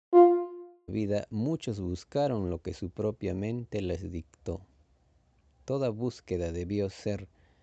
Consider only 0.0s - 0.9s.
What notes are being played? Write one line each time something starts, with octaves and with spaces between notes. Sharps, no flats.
F4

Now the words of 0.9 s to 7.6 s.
vida muchos buscaron lo que su propia mente les dictó. Toda búsqueda debió ser